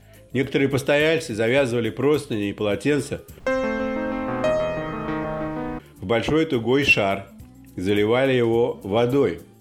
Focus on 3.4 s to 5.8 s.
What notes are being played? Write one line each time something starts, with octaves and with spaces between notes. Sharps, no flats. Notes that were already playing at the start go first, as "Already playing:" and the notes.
C4 C5
A3
C4
D#4
C4
B2
E2 D#5
E2
D#3
A3
D#3
D#3
D#4
B3